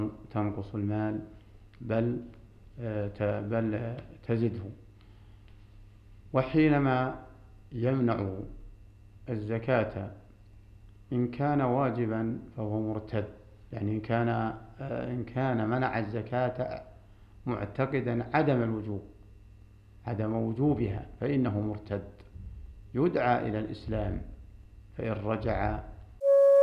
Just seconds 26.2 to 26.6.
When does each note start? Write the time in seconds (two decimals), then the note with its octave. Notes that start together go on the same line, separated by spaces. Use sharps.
26.22 C#5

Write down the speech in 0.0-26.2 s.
تنقص المال بل آه، بل تزده. وحينما يمنع الزكاة إن كان واجبا فهو مرتد. يعني إن كان إن كان منع الزكاة معتقدا عدم الوجوب عدم وجوبها فإنه مرتد. يدعى إلى الإسلام فإن رجع